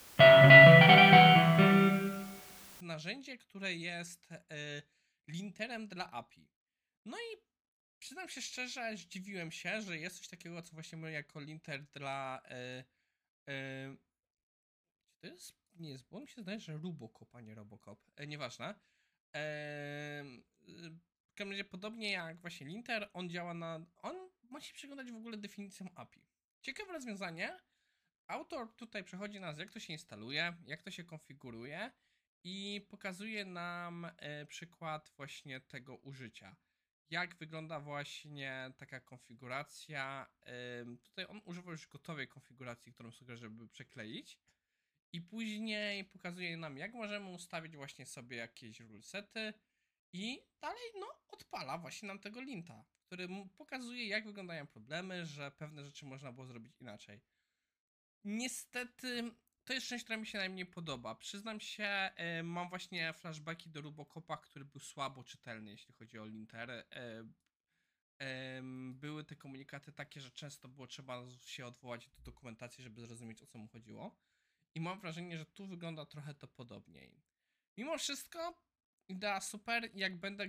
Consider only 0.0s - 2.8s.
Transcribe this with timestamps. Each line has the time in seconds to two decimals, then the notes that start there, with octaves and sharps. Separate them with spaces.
0.19 C#3 E5
0.43 C#3
0.50 E5
0.66 E3
0.81 G5
0.88 G3 F#5
0.97 G5
1.12 E3 F#5
1.35 E3
1.59 G3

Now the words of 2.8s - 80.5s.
narzędzie, które jest e, linterem dla API. No i przyznam się szczerze, zdziwiłem się, że jest coś takiego, co właśnie my jako linter dla. E, e, czy to jest. Nie jest, bo mi się zdaje, że Rubocop, a nie Robocop. E, nieważne. E, w każdym razie, podobnie jak właśnie linter, on działa na. On ma się przyglądać w ogóle definicją API. Ciekawe rozwiązanie. Autor tutaj przechodzi nas, jak to się instaluje, jak to się konfiguruje i pokazuje nam e, przykład właśnie tego użycia. Jak wygląda właśnie taka konfiguracja. Tutaj on używa już gotowej konfiguracji, którą sugeruję, żeby przekleić. I później pokazuje nam, jak możemy ustawić właśnie sobie jakieś rulesety i dalej, no, odpala właśnie nam tego linta, który pokazuje, jak wyglądają problemy, że pewne rzeczy można było zrobić inaczej. Niestety, to jest część, która mi się najmniej podoba. Przyznam się, y, mam właśnie flashbacki do Rubocopa, który był słabo czytelny, jeśli chodzi o lintery. Y, em, były te komunikaty takie, że często było trzeba się odwołać do dokumentacji, żeby zrozumieć, o co mu chodziło. I mam wrażenie, że tu wygląda trochę to podobniej. Mimo wszystko, idea super. Jak będę